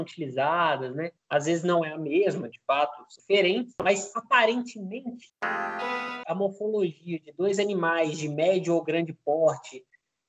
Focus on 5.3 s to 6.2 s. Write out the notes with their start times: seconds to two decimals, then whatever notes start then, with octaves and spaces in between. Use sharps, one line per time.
5.42 F2 G#3 A3 F4 G4
5.78 B3 B4 E5 D#6 F6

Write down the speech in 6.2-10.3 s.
a morfologia de dois animais de médio ou grande porte